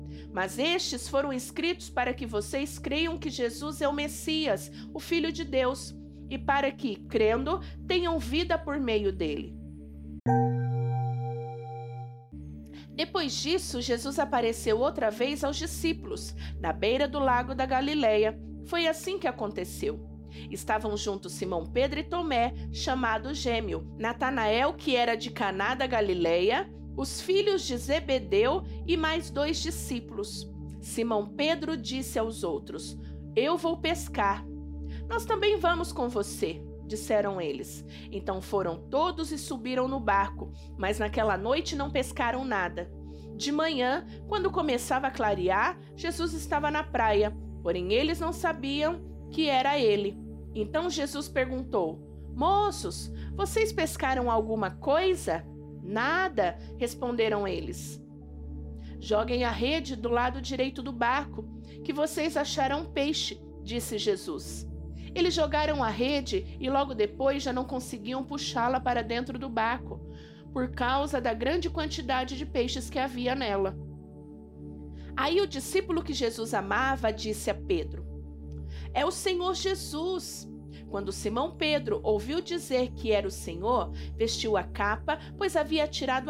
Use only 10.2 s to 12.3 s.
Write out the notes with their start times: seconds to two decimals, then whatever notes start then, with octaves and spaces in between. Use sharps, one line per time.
10.26 B2 A#4 G5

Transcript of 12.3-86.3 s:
Depois disso, Jesus apareceu outra vez aos discípulos, na beira do lago da Galileia. Foi assim que aconteceu. Estavam juntos Simão Pedro e Tomé, chamado Gêmeo, Natanael, que era de Caná da Galileia, os filhos de Zebedeu e mais dois discípulos. Simão Pedro disse aos outros: Eu vou pescar. Nós também vamos com você, disseram eles. Então foram todos e subiram no barco, mas naquela noite não pescaram nada. De manhã, quando começava a clarear, Jesus estava na praia, porém eles não sabiam que era ele. Então Jesus perguntou: Moços, vocês pescaram alguma coisa? Nada, responderam eles. Joguem a rede do lado direito do barco, que vocês acharão peixe, disse Jesus. Eles jogaram a rede e logo depois já não conseguiam puxá-la para dentro do barco, por causa da grande quantidade de peixes que havia nela. Aí o discípulo que Jesus amava disse a Pedro: É o Senhor Jesus. Quando Simão Pedro ouviu dizer que era o Senhor, vestiu a capa, pois havia tirado